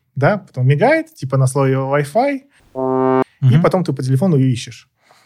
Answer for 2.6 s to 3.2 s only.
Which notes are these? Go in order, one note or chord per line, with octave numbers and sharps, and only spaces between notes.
C3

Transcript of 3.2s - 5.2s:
uh-huh. и потом ты по телефону ее ищешь.